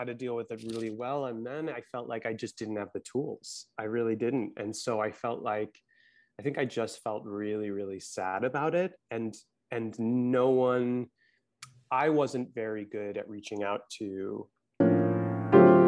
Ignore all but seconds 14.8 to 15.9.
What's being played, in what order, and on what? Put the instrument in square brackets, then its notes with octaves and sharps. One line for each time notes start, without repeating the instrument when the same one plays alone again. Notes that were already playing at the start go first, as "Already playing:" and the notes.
Already playing: [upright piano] A2 F3 A#3 D4 [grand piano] C#4
[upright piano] D3 F#3 A3 C4 [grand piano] F4 G4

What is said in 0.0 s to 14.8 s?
to deal with it really well. And then I felt like I just didn't have the tools. I really didn't. And so I felt like I think I just felt really, really sad about it. And and no one I wasn't very good at reaching out to